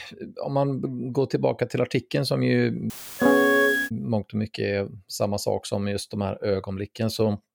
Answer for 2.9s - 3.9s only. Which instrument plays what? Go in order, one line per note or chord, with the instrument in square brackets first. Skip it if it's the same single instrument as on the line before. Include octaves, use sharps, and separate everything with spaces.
[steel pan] B3 C#4 [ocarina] G#4 [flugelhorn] C#5 [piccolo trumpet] G#6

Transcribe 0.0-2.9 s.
om man går tillbaka till artikeln som ju